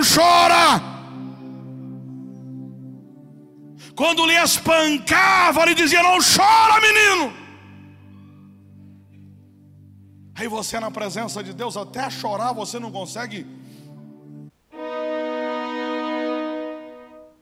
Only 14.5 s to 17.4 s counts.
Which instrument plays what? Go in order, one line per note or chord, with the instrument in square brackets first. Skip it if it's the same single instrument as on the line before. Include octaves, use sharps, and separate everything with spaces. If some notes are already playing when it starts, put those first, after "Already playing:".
[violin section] B3 D#4